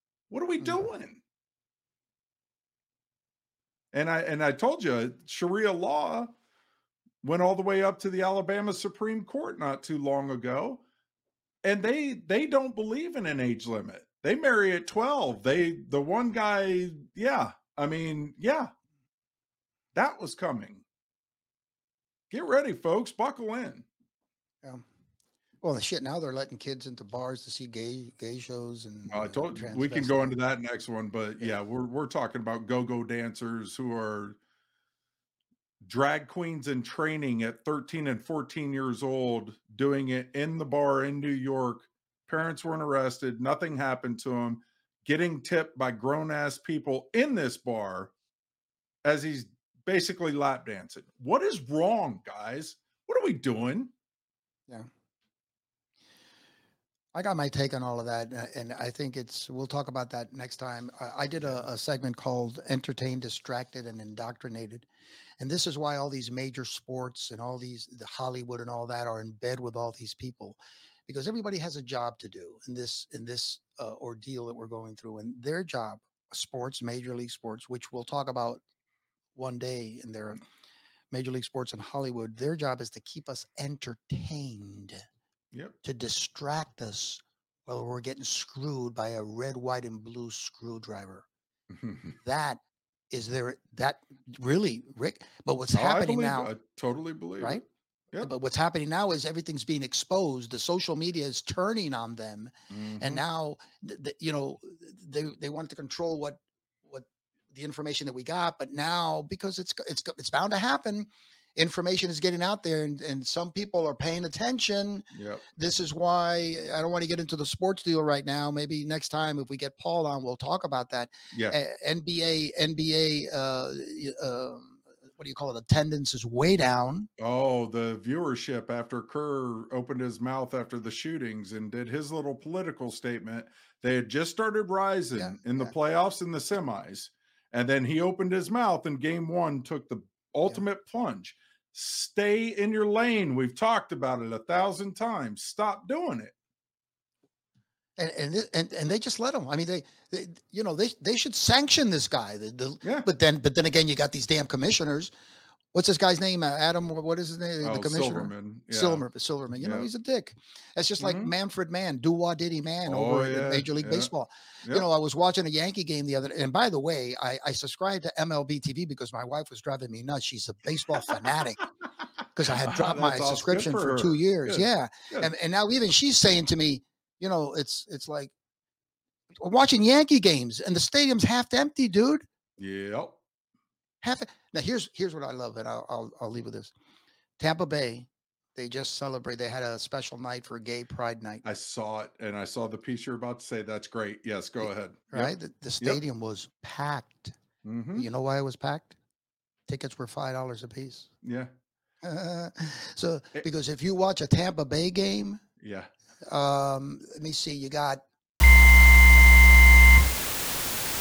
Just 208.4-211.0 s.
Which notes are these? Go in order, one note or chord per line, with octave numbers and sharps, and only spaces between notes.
B1 C7